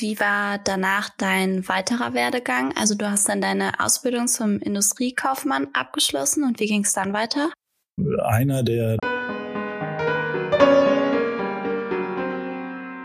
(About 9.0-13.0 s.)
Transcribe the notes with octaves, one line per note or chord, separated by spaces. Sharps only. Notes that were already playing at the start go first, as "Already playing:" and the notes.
B3 B4
G#3
G#3
D#3
A#4
A#3 B4
F#3
D5
B3 C#4 C#5
G#3
A#3
G3
A#3
F#3
C4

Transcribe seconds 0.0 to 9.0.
wie war danach dein weiterer Werdegang? Also du hast dann deine Ausbildung zum Industriekaufmann abgeschlossen und wie ging es dann weiter? Einer der